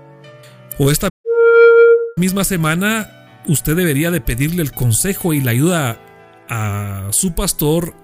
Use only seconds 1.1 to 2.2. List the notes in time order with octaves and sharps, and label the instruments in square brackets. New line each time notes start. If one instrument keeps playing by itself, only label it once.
[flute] A#4